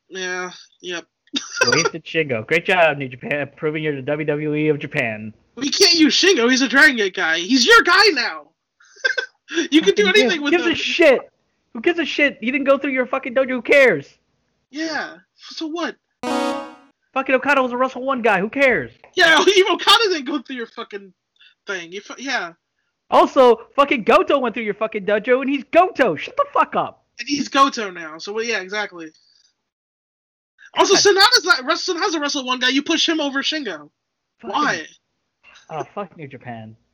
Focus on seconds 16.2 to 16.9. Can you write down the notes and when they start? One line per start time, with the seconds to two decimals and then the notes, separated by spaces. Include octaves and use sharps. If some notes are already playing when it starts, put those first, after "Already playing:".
16.23 B3
16.27 D#4
16.30 C#4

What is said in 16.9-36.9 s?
Fucking Okada was a Wrestle-1 guy. Who cares? Yeah, even Okada didn't go through your fucking thing. You fu- yeah. Also, fucking Goto went through your fucking dojo, and he's Goto. Shut the fuck up. And he's Goto now. So well, yeah, exactly. Also, Sanada's not has a wrestle one guy. You push him over Shingo. Fucking- Why? Oh fuck New Japan.